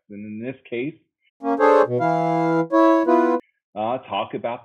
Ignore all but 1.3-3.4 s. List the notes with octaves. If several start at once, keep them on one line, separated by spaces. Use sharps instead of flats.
A#3 C#4
D4 G#4 A4 C5 C#5
B2
E3 E4 F5
E4 C#5
B3 E4 F4 B4